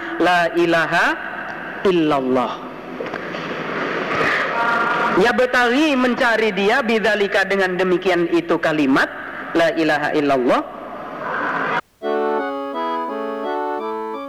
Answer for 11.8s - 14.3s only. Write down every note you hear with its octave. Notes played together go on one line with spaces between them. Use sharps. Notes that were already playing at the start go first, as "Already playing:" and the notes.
A3 D4 F#4 A4 E5
C#4 G#4 F#5
B3 E4 G#4 E5
A3 C#4 G#4
D4 F#4 A4 E5
A3 E4 A4 D6
C#4 D6